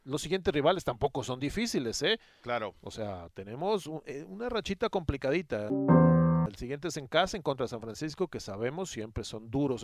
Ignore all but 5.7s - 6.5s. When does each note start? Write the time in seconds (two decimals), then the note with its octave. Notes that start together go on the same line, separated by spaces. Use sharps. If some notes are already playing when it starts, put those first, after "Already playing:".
Already playing: C#3 G3
5.88 E2 C5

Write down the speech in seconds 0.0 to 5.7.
Los siguientes rivales tampoco son difíciles, ¿eh? Claro. O sea, tenemos un- eh, una rachita complicadita.